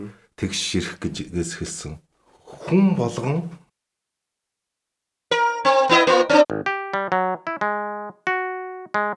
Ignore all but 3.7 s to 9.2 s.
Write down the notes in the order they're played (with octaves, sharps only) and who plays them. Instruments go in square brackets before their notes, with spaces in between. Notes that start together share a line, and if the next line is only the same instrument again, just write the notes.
[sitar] A#4
C4
B3 E4 D#5
A#3 F4
C4 D4
[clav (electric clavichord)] G#1
G4
G3
F#3
E4
G#3
F#4
G#3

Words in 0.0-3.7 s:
Тэгш ширх гэжээс эхэлсэн. Хүн болгон